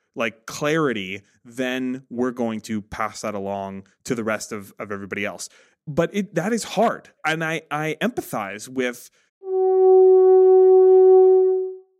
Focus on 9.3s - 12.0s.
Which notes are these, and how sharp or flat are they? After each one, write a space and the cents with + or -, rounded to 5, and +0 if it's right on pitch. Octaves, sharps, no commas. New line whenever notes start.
F#4 +20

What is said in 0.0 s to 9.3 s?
like clarity then we're going to pass that along to the rest of, of everybody else but it that is hard and i i empathize with